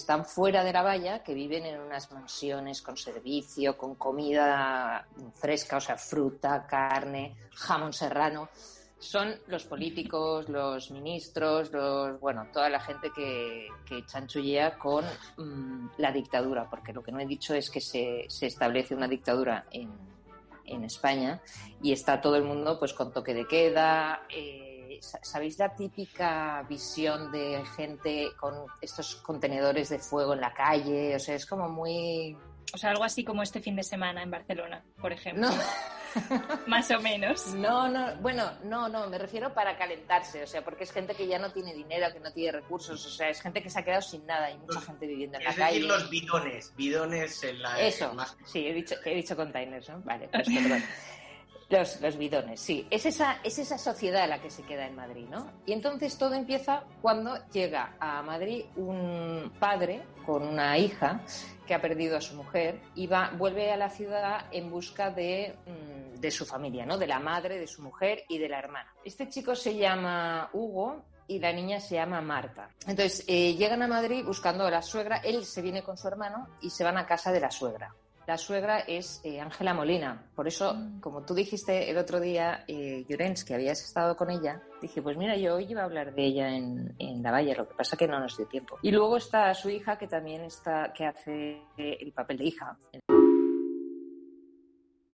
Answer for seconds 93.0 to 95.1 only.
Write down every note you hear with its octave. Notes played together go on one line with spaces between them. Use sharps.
C#4 E4 F4 G#4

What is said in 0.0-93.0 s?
están fuera de la valla, que viven en unas mansiones con servicio, con comida fresca, o sea, fruta, carne, jamón serrano. Son los políticos, los ministros, los, bueno, toda la gente que, que chanchullea con mm, la dictadura, porque lo que no he dicho es que se, se establece una dictadura en, en España y está todo el mundo pues con toque de queda. eh, sa- ¿Sabéis la típica visión de gente con estos contenedores de fuego en la calle? O sea, es como muy... O sea, algo así como este fin de semana en Barcelona, por ejemplo. No, Más o menos. No, no, bueno, no, no, me refiero para calentarse, o sea, porque es gente que ya no tiene dinero, que no tiene recursos, o sea, es gente que se ha quedado sin nada, hay mucha gente viviendo en la es decir, calle. los bidones, bidones en la... Eso, más- sí, he dicho, he dicho containers, ¿no? Vale, pues perdón. Los, los bidones, sí. Es esa, es esa sociedad la que se queda en Madrid, ¿no? Y entonces todo empieza cuando llega a Madrid un padre con una hija que ha perdido a su mujer y va, vuelve a la ciudad en busca de, mm, de su familia, ¿no? De la madre, de su mujer y de la hermana. Este chico se llama Hugo y la niña se llama Marta. Entonces eh, llegan a Madrid buscando a la suegra, él se viene con su hermano y se van a casa de la suegra. La suegra es eh, Ángela Molina. Por eso, como tú dijiste el otro día, eh, Llorens, que habías estado con ella, dije, pues mira, yo hoy iba a hablar de ella en, en La Valla, lo que pasa que no nos dio tiempo. Y luego está su hija, que también está, que hace el papel de hija en